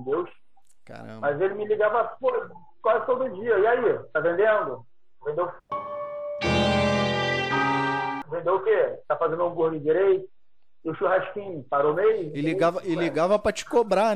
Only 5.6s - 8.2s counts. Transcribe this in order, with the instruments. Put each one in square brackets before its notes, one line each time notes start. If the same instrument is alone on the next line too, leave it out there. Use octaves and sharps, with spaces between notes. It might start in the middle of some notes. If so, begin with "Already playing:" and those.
[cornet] D5 [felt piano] C#6
[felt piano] F1 F2 C#7 [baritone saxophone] G#3 [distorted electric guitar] G4 [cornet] D5
[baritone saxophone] C#3 [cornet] G#5 [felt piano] A#5 D#6 G6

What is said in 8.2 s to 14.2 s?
vendeu o quê? Tá fazendo hambúrguer direito? E o churrasquinho? Parou meio? E ligava, e ligava pra te cobrar,